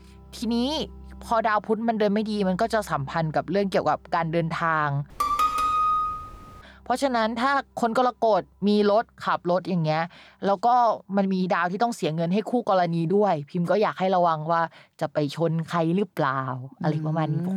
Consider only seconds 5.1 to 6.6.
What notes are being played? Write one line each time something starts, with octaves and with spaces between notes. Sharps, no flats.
D6
D#6
D#6